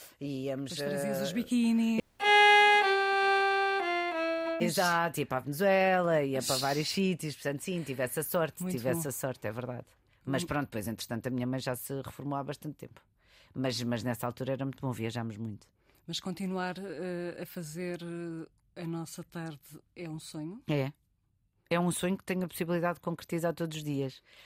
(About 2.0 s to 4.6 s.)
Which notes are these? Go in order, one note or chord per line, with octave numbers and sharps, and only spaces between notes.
G#4
G4
F4
E4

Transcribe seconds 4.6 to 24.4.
Exato, ia para a Venezuela, ia para vários sítios, portanto, sim, tivesse a sorte, Muito tivesse bom. Hum. a sorte, é verdade. Mas pronto, depois, entretanto, a minha mãe já se reformou há bastante tempo. Mas, mas nessa altura era muito bom, viajámos muito. Mas continuar eh, a fazer eh, a nossa tarde é um sonho? É. É um sonho que tenho a possibilidade de concretizar todos os dias.